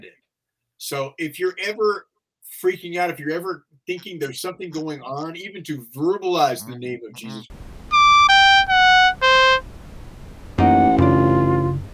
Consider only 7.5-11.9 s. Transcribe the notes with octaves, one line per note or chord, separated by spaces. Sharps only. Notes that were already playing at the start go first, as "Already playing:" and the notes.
D6
G5
F#5
C5
A1 F#2 A#3 D#4 D#5 F#5
F#2 C#3 D4 F4